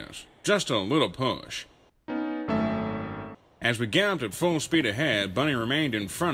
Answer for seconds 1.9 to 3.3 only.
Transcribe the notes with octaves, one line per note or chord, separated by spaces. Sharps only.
B3 C#4 D#4
G#1 F#2 A3 C#4 A4 E5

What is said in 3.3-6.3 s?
As we galloped at full speed ahead, Bunny remained in front